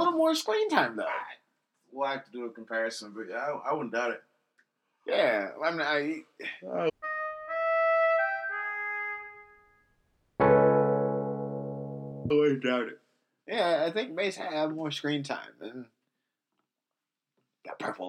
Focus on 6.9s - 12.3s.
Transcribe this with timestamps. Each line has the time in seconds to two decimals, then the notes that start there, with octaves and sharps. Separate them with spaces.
7.03 D#5
7.49 E5
8.18 G5
8.52 G#4
10.40 C#2 C#4 A4 B4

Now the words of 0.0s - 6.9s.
little more screen time though. we'll have to do a comparison, but I, I wouldn't doubt it. Yeah, I mean, I, I